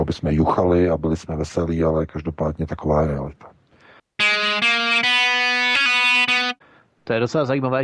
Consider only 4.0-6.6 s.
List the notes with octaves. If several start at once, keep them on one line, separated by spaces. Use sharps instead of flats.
G#3
A#3
B3
C#4
B3
B3